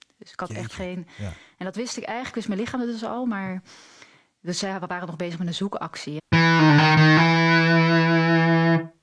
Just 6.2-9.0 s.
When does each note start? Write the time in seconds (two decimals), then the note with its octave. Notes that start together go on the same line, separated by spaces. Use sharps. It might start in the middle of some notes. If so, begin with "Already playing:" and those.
6.33 E3
6.59 D#3
6.70 D3
6.78 D#3
6.97 D#3
7.17 E3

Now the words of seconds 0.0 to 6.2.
Dus ik had Jeetje. echt geen. Ja. En dat wist ik eigenlijk, wist mijn lichaam het dus al, maar. Dus zij waren nog bezig met een zoekactie.